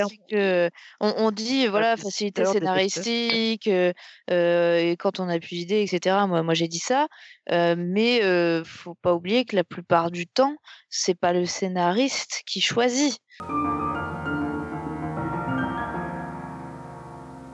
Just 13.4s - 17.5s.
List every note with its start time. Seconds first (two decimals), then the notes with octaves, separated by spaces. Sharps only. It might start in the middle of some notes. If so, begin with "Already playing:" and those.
Already playing: F1 D#6
13.49 D3 D6
13.64 D#2
13.79 F1 D#6
13.94 D#2 F6
14.10 F3
14.26 D3 F6
14.41 D#2
14.56 D#3
14.72 D#2
14.86 D#3
15.02 D#2
15.17 C2
15.33 F3
15.47 C3 F6
15.58 G6
15.62 C2
15.78 D#2 G#6
15.94 F3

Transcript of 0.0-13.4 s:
c'est que on, on dit voilà facilité scénaristique euh, euh, et quand on a plus d'idées etc. Moi moi j'ai dit ça, euh, mais euh, faut pas oublier que la plupart du temps c'est pas le scénariste qui choisit,